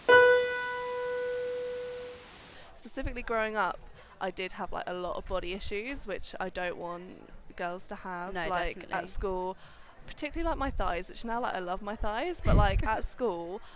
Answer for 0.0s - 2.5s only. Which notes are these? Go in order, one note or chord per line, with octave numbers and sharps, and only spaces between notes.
B4 F#6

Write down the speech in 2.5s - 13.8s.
specifically growing up, I did have like a lot of body issues, which I don't want girls to have. No, like definitely. at school, particularly like my thighs, which now like I love my thighs, but like at school,